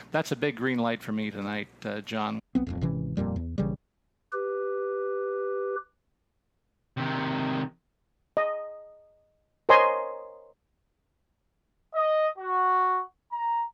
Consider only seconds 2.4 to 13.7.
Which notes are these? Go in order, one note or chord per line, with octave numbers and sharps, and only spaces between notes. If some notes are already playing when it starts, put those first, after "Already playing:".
B1 B3 C4
D#1 B1 F2
G#1 C3 E3 C#4
D#1 F2 A#2 G3
E2
A#1 C#3 E3 G3
G4 B4
C3 D#3
D#5
A#4 C5 C#5 D#5 G#5 C6
D#5
F#4
A#5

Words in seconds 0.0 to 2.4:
That's a big green light for me tonight, uh, John.